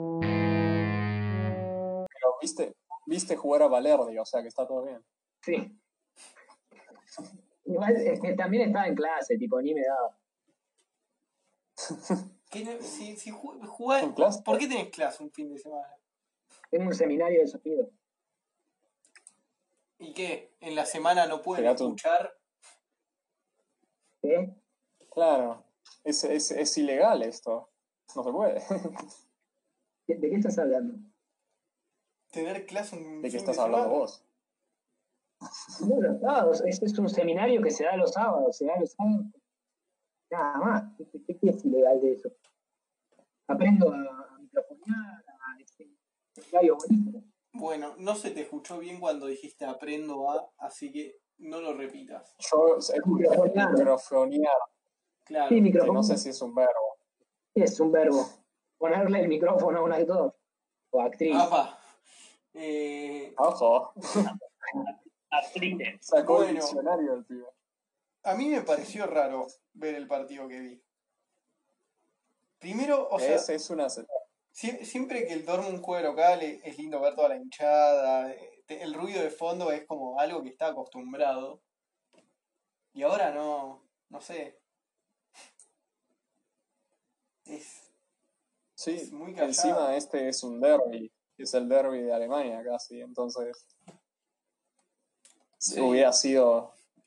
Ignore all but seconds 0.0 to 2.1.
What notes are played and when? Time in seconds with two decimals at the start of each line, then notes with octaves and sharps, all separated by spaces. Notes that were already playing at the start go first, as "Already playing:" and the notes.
Already playing: E3
0.22 G#2
1.29 F#3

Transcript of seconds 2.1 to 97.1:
Pero viste, viste jugar a Valerdi, o sea que está todo bien. Sí. Igual es que también estaba en clase, tipo, ni me daba. ¿qué ne- si, si. ¿por qué tenés clase un fin de semana? Tengo un seminario de sonido. ¿Y qué? ¿En la semana no pueden escuchar? ¿Eh? Claro, es, es, es ilegal esto. No se puede. ¿De de qué estás hablando? ¿Tener clase un ¿De qué estás de hablando semana? vos? No, los sábados. Este es un seminario que se da los sábados. Se da los sábados. Nada más. ¿Qué, qué- qué es ilegal de eso? Aprendo a, a microfonear, a este. Bueno, no se te escuchó bien cuando dijiste aprendo a, así que no lo repitas. Yo sé Microfonear. microfonear, Claro. Sí, micrófono. no sé si es un verbo. Es un verbo. Ponerle el micrófono a un actor. O actriz. Apa. Eh, Ojo, Sacó el Bueno. diccionario el pibe. a mí me pareció raro ver el partido que vi. Primero, o sea, es, una... Sie- Siempre que el Dortmund juega local es lindo ver toda la hinchada, el ruido de fondo es como algo que está acostumbrado. Y ahora no, no sé. Es, Sí, es muy callado. encima este es un derby. Es el derby de Alemania casi, entonces... Sí. Hubiera sido